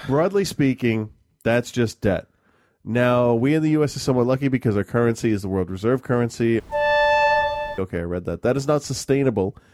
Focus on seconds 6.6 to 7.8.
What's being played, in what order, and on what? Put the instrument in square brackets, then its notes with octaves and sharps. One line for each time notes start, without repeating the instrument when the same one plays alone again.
[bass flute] D5 [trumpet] A5